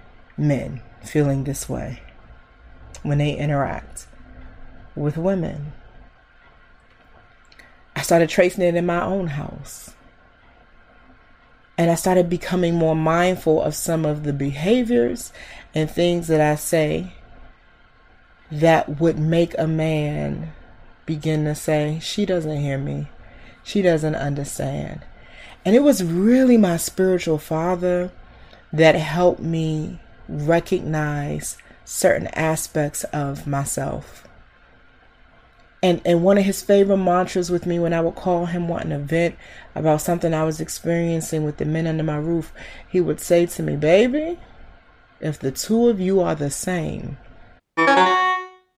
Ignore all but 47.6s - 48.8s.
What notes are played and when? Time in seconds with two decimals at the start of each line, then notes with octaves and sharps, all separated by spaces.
47.78 E3
47.87 C#4
47.96 F#3
48.06 F#4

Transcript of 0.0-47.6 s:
men feeling this way when they interact with women? I started tracing it in my own house. And I started becoming more mindful of some of the behaviors and things that I say that would make a man begin to say, She doesn't hear me. She doesn't understand. And it was really my spiritual father that helped me recognize certain aspects of myself and and one of his favorite mantras with me when I would call him wanting an vent about something I was experiencing with the men under my roof, he would say to me, "Baby, if the two of you are the same,